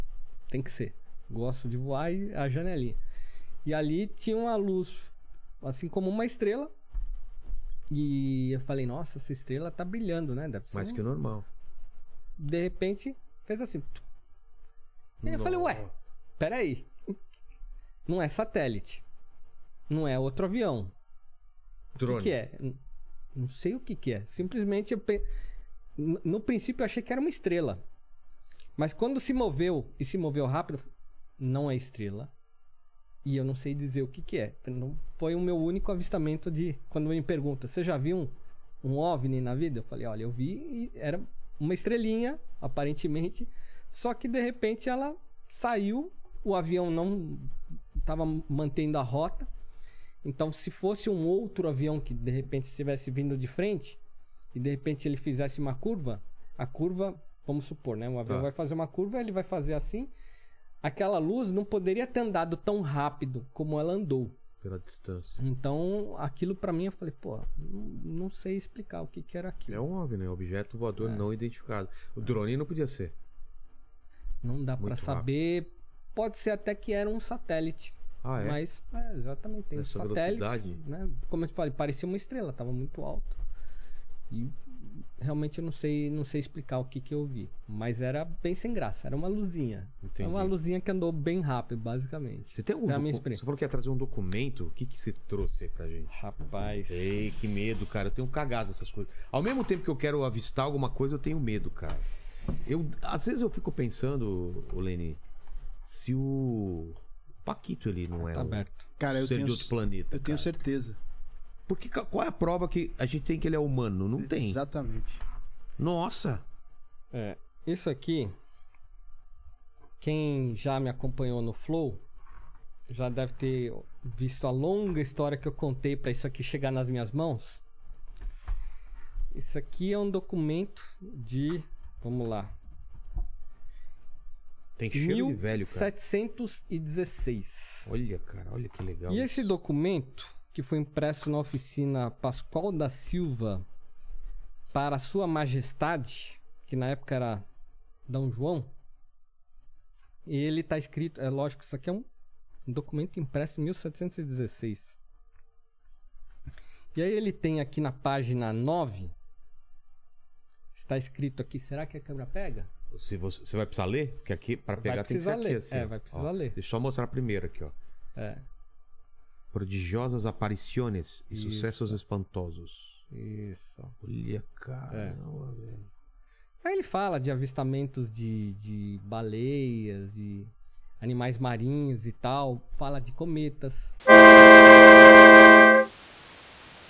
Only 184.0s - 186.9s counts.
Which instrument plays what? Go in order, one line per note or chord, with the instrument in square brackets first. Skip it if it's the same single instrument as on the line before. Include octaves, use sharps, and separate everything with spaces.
[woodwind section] G#3 A3 E4 G4 C5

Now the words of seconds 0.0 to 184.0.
Tem que ser. Gosto de voar e a janelinha. E ali tinha uma luz, assim como uma estrela. E eu falei, nossa, essa estrela tá brilhando, né? Deve ser Mais um- que o normal. De repente, fez assim. E aí eu falei, ué, peraí. Não é satélite. Não é outro avião. O Drone. que, que é? Não sei o que, que é. Simplesmente eu pe... No princípio eu achei que era uma estrela. Mas quando se moveu e se moveu rápido, não é estrela. E eu não sei dizer o que, que é. Não foi o meu único avistamento de. Quando me pergunta, você já viu um, um OVNI na vida? Eu falei, olha, eu vi e era uma estrelinha, aparentemente. Só que de repente ela saiu, o avião não estava mantendo a rota. Então, se fosse um outro avião que de repente estivesse vindo de frente e de repente ele fizesse uma curva, a curva, vamos supor, né? O avião Tá. vai fazer uma curva, ele vai fazer assim. Aquela luz não poderia ter andado tão rápido como ela andou. Pela distância. Então, aquilo pra mim eu falei, pô, não, não sei explicar o que, que era aquilo. É um OVNI, né? Objeto voador É. não identificado. O drone não podia ser. Não dá pra Muito saber. Pode ser até que era um satélite. Ah, é? Mas, é, exatamente, tem Nessa satélites, velocidade? né? Como eu te falei, parecia uma estrela, tava muito alto. E realmente eu não sei, não sei explicar o que que eu vi, mas era bem sem graça, era uma luzinha. Entendi. Era uma luzinha que andou bem rápido, basicamente. Você tem É docu- experiência. Você falou que ia trazer um documento. O que, que você trouxe aí pra gente? Rapaz. Ei, que medo, cara. Eu tenho cagado essas coisas. Ao mesmo tempo que eu quero avistar alguma coisa, eu tenho medo, cara. Eu, às vezes eu fico pensando, Leni, se o Paquito ele não é Tá um aberto. Cara, eu ser tenho, de outro planeta. eu tenho cara. certeza. Porque qual é a prova que a gente tem que ele é humano? Não tem. Exatamente. Nossa. É, isso aqui, quem já me acompanhou no Flow, já deve ter visto a longa história que eu contei para isso aqui chegar nas minhas mãos. Isso aqui é um documento de, vamos lá, Tem cheiro de velho, cara. 1716. Olha, cara, olha que legal. E isso. esse documento, que foi impresso na oficina Pascoal da Silva para Sua Majestade, que na época era Dom João, e ele está escrito, é lógico, isso aqui é um documento impresso em 1716. E aí ele tem aqui na página 9, Está escrito aqui, será que a câmera pega? Se você, você vai precisar ler? Porque aqui, pra pegar, tem que ser precisar aqui, ler. assim. É, vai precisar Ó, ler. Deixa eu só mostrar primeiro aqui, ó. É, Prodigiosas aparições e Isso. sucessos espantosos. isso. Olha, cara. É. velho. Aí ele fala de avistamentos de, de baleias, de animais marinhos e tal. Fala de cometas.